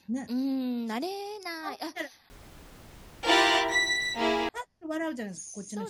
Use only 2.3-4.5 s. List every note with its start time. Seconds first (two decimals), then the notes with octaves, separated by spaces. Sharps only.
3.27 E4 F4 G4 A#4 F#6 A6
3.72 B6
4.17 A#3 E4 G#4